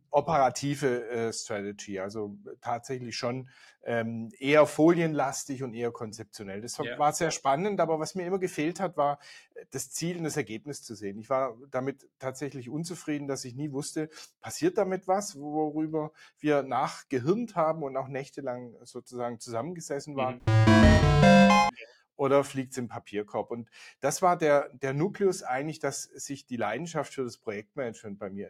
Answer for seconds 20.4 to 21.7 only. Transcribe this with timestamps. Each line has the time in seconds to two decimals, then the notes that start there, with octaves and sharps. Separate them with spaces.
20.47 A2
20.67 G#2 A3 E4
20.83 G#1 F2 D#5
21.03 D3
21.22 G3 C5 F5
21.50 G#5 C6 C7